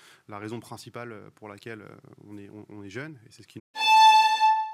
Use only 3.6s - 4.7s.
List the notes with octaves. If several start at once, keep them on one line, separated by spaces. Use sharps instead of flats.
A5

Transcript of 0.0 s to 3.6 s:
la raison principale pour laquelle euh, on est, on, est jeune et c'est ce qui